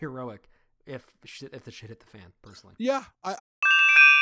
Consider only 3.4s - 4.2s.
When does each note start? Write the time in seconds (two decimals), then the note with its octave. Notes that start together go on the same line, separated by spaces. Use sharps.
3.63 D6 G6 E7
3.71 F7
3.79 E7
3.89 D7
3.96 D6 G6 D#7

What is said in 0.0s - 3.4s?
heroic if if the shit hit the fan. Personally, Yeah, I,